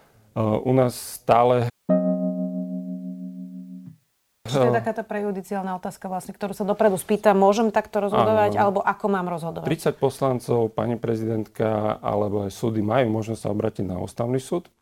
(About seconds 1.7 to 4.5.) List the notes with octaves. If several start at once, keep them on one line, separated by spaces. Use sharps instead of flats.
F#3 C4 D#5